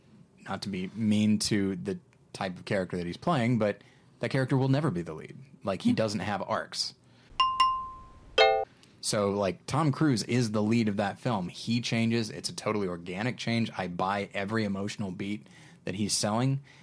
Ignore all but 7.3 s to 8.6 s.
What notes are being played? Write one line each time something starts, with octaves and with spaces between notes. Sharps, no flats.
C6
C6
A4 C5 E5 G5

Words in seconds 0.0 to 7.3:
not to be mean to the type of character that he's playing, but that character will never be the lead. Like he doesn't have arcs.